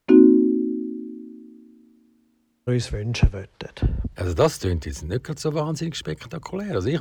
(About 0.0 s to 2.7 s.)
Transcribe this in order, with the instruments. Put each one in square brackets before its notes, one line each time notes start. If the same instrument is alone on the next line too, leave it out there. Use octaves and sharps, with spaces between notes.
[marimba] A#3 C4 D#4 F#4